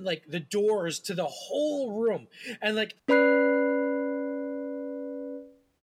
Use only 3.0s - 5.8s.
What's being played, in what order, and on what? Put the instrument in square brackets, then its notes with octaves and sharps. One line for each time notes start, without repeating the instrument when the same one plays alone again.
[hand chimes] C#4 B4 D5 B5 F#6 C7